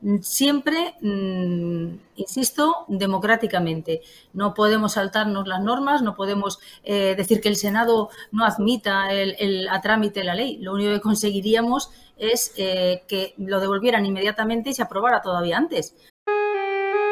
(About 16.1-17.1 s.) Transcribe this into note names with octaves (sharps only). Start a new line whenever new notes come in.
G#4
G4
G#4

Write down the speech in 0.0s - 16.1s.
siempre, mm, insisto, democráticamente. No podemos saltarnos las normas, no podemos eh, decir que el Senado no admita el, a trámite la ley. Lo único que conseguiríamos es eh, que lo devolvieran inmediatamente y se aprobara todavía antes.